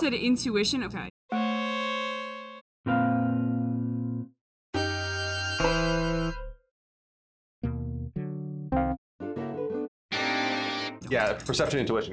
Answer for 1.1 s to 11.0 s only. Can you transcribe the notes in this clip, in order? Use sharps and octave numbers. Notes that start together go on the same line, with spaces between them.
A3 C5 C#5
A#2 C4 B4 F5
F#2 D#4 G4 F6 G6
D1 E3 B4 C5
D#2 B2 A#3
D3 F#3
C2 D#3 C4 F5
D4 F4 A4
C#3 A#3 E4 F#4 A4
D3 B4
A3 B3 D4
A2 A#3 C4 D4 D#4 G4